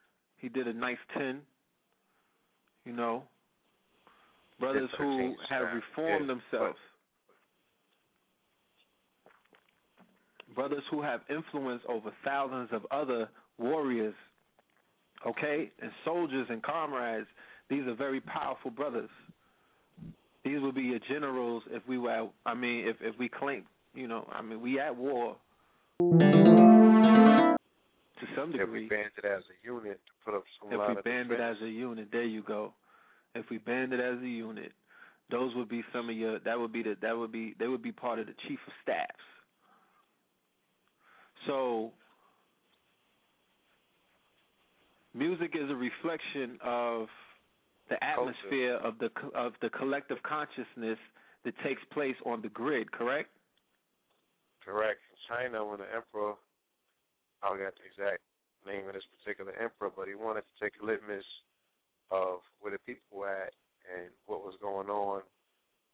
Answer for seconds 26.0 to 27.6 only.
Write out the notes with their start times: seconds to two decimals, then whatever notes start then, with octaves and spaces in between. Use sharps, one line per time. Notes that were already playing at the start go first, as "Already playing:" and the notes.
Already playing: F3
26.11 E3
26.20 D3 G3
26.33 E3 G3
26.45 F3 A3
26.57 G3
27.03 A#3
27.15 C4
27.26 D4
27.38 E4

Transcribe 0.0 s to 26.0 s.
He did a nice ten. You know, brothers who have reformed themselves, brothers who have influence over thousands of other warriors, okay, and soldiers and comrades. These are very powerful brothers. These would be your generals if we were. I mean, if if we claim, you know, I mean, we at war